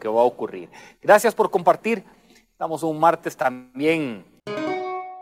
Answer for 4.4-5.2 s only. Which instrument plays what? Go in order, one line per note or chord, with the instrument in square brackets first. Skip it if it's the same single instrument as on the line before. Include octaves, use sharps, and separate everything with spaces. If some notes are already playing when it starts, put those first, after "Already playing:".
[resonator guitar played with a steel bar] G#3
D#4
F#4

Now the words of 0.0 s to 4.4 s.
que va a ocurrir. Gracias por compartir. Estamos un martes también